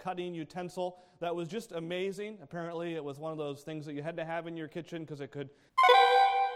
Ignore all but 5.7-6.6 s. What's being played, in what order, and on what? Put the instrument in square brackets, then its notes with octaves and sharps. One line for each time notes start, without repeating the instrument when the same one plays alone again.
[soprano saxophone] C6
F#5
B4
G5